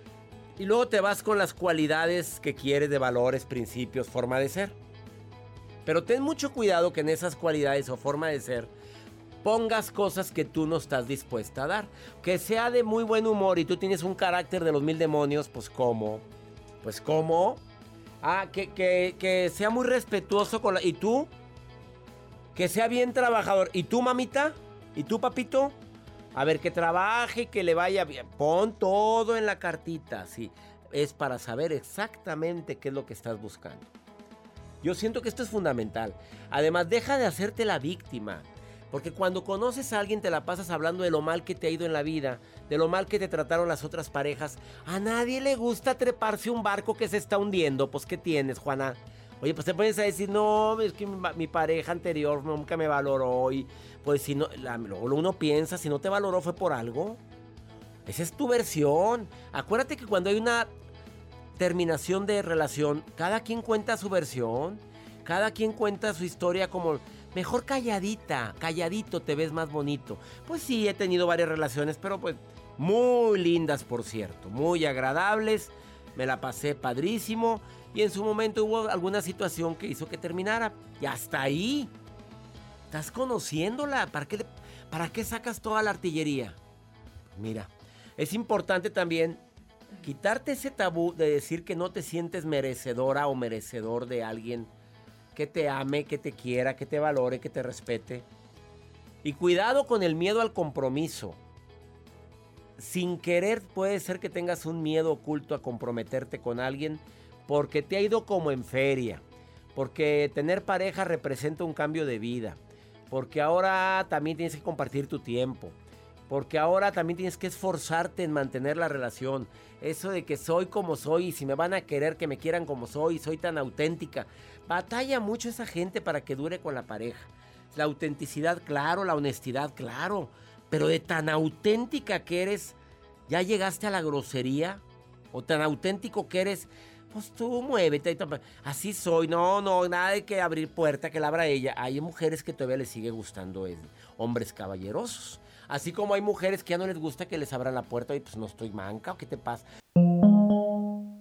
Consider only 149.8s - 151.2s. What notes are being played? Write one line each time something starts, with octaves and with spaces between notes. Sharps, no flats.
F3
G#3
G#3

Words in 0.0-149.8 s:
Y luego te vas con las cualidades que quieres de valores, principios, forma de ser. Pero ten mucho cuidado que en esas cualidades o forma de ser pongas cosas que tú no estás dispuesta a dar. Que sea de muy buen humor y tú tienes un carácter de los mil demonios, pues ¿cómo? Pues ¿cómo? Ah, que, que, que sea muy respetuoso con la... ¿Y tú? Que sea bien trabajador. ¿Y tú, mamita? ¿Y tú, papito? A ver, que trabaje, que le vaya bien. Pon todo en la cartita, sí. Es para saber exactamente qué es lo que estás buscando. Yo siento que esto es fundamental. Además, deja de hacerte la víctima. Porque cuando conoces a alguien te la pasas hablando de lo mal que te ha ido en la vida, de lo mal que te trataron las otras parejas. A nadie le gusta treparse un barco que se está hundiendo. Pues, ¿qué tienes, Juana? Oye, pues te pones a decir, no, es que mi, pareja anterior nunca me valoró. Y pues si no, la- uno piensa, si no te valoró fue por algo. Esa es tu versión. Acuérdate que cuando hay una terminación de relación, cada quien cuenta su versión. Cada quien cuenta su historia como mejor calladita, calladito te ves más bonito. Pues sí, he tenido varias relaciones, pero pues muy lindas, por cierto, muy agradables. Me la pasé padrísimo y en su momento hubo alguna situación que hizo que terminara. Y hasta ahí. Estás conociéndola. ¿Para qué, ¿Para qué sacas toda la artillería? Mira, es importante también quitarte ese tabú de decir que no te sientes merecedora o merecedor de alguien que te ame, que te quiera, que te valore, que te respete. Y cuidado con el miedo al compromiso. Sin querer puede ser que tengas un miedo oculto a comprometerte con alguien porque te ha ido como en feria. Porque tener pareja representa un cambio de vida. Porque ahora también tienes que compartir tu tiempo. Porque ahora también tienes que esforzarte en mantener la relación. Eso de que soy como soy y si me van a querer que me quieran como soy, soy tan auténtica. Batalla mucho esa gente para que dure con la pareja. La autenticidad, claro, la honestidad, claro. Pero de tan auténtica que eres, ¿ya llegaste a la grosería? ¿O tan auténtico que eres? Pues tú muévete. Así soy. No, no, nada de que abrir puerta, que la abra ella. Hay mujeres que todavía les sigue gustando es, hombres caballerosos. Así como hay mujeres que ya no les gusta que les abran la puerta y pues no estoy manca o qué te pasa.